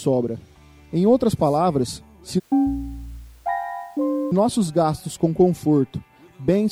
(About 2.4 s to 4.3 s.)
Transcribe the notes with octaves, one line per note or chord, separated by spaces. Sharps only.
C#4 G5
A#1
F5 G5 G#5 B5 A#6
D4 C5 C6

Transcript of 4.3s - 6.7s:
nossos gastos com conforto, bens